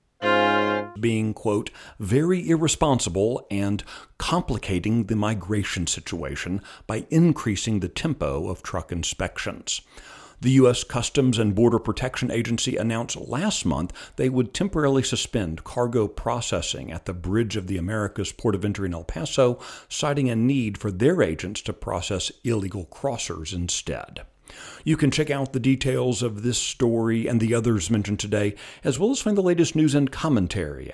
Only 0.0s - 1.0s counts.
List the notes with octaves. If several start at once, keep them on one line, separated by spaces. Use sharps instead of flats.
G#2 C#4 F4 C5 F5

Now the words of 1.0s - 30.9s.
being, quote, very irresponsible and complicating the migration situation by increasing the tempo of truck inspections. The U.S. Customs and Border Protection Agency announced last month they would temporarily suspend cargo processing at the Bridge of the Americas port of entry in El Paso, citing a need for their agents to process illegal crossers instead. You can check out the details of this story and the others mentioned today, as well as find the latest news and commentary